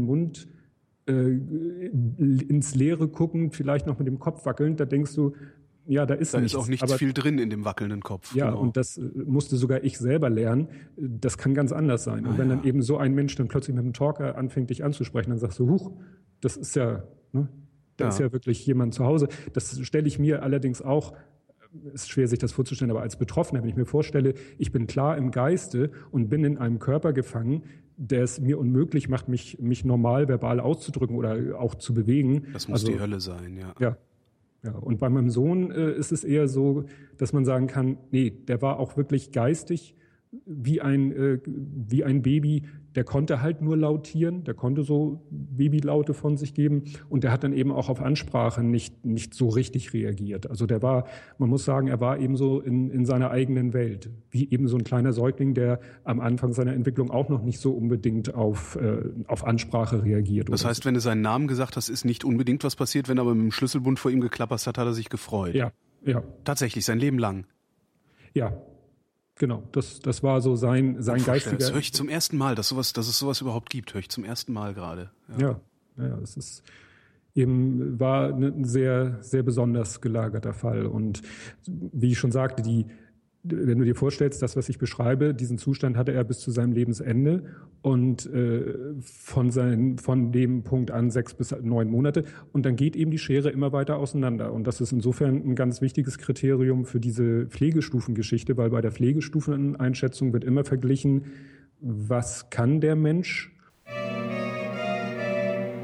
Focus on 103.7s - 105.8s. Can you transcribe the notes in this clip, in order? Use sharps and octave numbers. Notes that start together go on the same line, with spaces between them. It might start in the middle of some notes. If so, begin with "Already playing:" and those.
B2 G3 A#3 D5 E5
C#5 D#5
D#5 F5
D5 E5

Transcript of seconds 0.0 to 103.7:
Mund äh, ins Leere gucken, vielleicht noch mit dem Kopf wackeln, da denkst du, ja, da ist da nichts. ist auch nicht aber, viel drin in dem wackelnden Kopf. Ja, genau. und das äh, musste sogar ich selber lernen. Das kann ganz anders sein. Und ah, wenn ja. dann eben so ein Mensch dann plötzlich mit einem Talker anfängt, dich anzusprechen, dann sagst du, huch, das ist ja, ne, da ja. ist ja wirklich jemand zu Hause. Das stelle ich mir allerdings auch ist schwer sich das vorzustellen, aber als Betroffener, wenn ich mir vorstelle, ich bin klar im Geiste und bin in einem Körper gefangen, der es mir unmöglich macht, mich, mich normal verbal auszudrücken oder auch zu bewegen. Das muss also, die Hölle sein, ja. Ja. Ja, und bei meinem Sohn äh, ist es eher so, dass man sagen kann, nee, der war auch wirklich geistig wie ein, äh, wie ein Baby, der konnte halt nur lautieren, der konnte so Babylaute von sich geben und der hat dann eben auch auf Ansprache nicht, nicht so richtig reagiert. Also der war, man muss sagen, er war eben so in, in seiner eigenen Welt, wie eben so ein kleiner Säugling, der am Anfang seiner Entwicklung auch noch nicht so unbedingt auf, äh, auf Ansprache reagiert. Das heißt, wenn du seinen Namen gesagt hast, ist nicht unbedingt was passiert, wenn er mit dem Schlüsselbund vor ihm geklappert hat, hat er sich gefreut. Ja, ja. Tatsächlich, sein Leben lang. Ja, Genau, das, das war so sein, sein geistiger. Das höre ich zum ersten Mal, dass sowas, dass es sowas überhaupt gibt, höre ich zum ersten Mal gerade. Ja, ja, ja, es ist eben, war ein sehr, sehr besonders gelagerter Fall. Und wie ich schon sagte, die, wenn du dir vorstellst, das, was ich beschreibe, diesen Zustand hatte er bis zu seinem Lebensende und äh, von, sein, von dem Punkt an sechs bis neun Monate. Und dann geht eben die Schere immer weiter auseinander. Und das ist insofern ein ganz wichtiges Kriterium für diese Pflegestufengeschichte, weil bei der Pflegestufeneinschätzung wird immer verglichen, was kann der Mensch